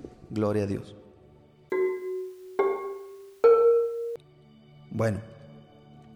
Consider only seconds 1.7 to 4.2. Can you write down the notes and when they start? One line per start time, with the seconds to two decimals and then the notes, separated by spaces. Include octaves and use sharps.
1.72 F#4
2.59 G4
3.44 A#4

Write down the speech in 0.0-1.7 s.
gloria a Dios.